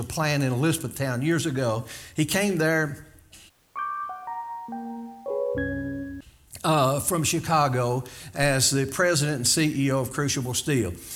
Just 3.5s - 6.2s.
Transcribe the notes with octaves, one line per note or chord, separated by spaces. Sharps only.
C#6 D6 G6
F#5
A#5
A#3 G5
G#4 B4 C#5
C2 F#2 C#4 G#6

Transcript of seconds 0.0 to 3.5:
a plant in Elizabethtown years ago. He came there